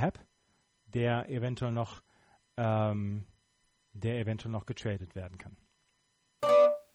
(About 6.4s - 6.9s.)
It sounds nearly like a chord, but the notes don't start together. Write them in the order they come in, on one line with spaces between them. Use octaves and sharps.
D4 C4 B3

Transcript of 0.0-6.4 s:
Happ, der eventuell noch, ähm, der eventuell noch getradet werden kann.